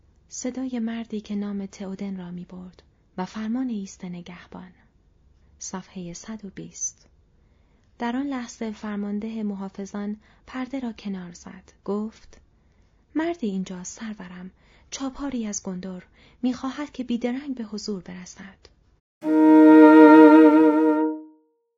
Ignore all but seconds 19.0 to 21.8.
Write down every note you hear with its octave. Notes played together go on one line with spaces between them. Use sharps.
D#4 A#4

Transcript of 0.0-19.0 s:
صدای مردی که نام تئودن را می برد و فرمان ایست نگهبان. صفحه 120 در آن لحظه فرمانده محافظان پرده را کنار زد. گفت مردی اینجا سرورم چاپاری از گندر می‌خواهد که بیدرنگ به حضور برسد.